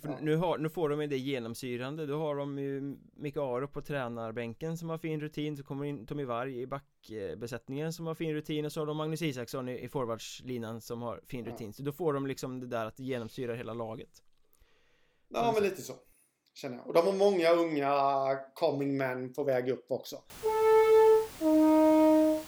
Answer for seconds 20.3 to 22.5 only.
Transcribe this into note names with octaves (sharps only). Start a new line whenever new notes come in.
A4
D#4